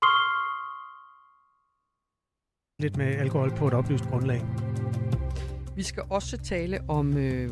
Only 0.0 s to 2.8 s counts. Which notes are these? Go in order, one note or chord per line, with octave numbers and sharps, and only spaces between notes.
C6 C#6 D#6 F6 C7 G7